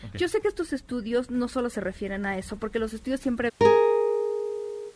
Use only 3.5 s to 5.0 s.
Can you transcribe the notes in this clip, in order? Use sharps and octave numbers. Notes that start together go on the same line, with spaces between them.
G#4 A#4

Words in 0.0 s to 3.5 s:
Ok. Yo sé que estos estudios no solo se refieren a eso, porque los estudios siempre